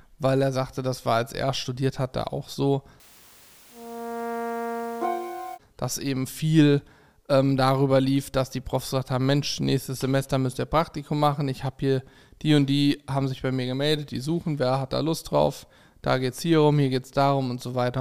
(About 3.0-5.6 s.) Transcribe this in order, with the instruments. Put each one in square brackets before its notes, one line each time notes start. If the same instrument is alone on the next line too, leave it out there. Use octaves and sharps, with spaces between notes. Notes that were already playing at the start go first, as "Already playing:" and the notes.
[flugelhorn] A#3
[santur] F4 F#5 G5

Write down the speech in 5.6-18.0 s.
dass eben viel ähm, darüber lief, dass die Profs gesagt haben, Mensch, nächstes Semester müsst ihr Praktikum machen. Ich habe hier die und die haben sich bei mir gemeldet, die suchen, wer hat da Lust drauf. Da geht es hier rum, hier geht es darum und so weiter.